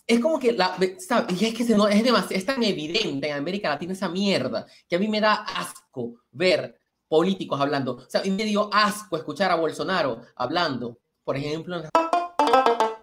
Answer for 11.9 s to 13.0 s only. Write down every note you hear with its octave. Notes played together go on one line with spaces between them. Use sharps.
E4
F4
D4
A#3
C4
A#3
A3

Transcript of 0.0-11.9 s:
es como que la, ¿sabes? Y es que es, demasiado, es tan evidente en América Latina esa mierda que a mí me da asco ver políticos hablando. O sea, a mí me dio asco escuchar a Bolsonaro hablando, por ejemplo, en las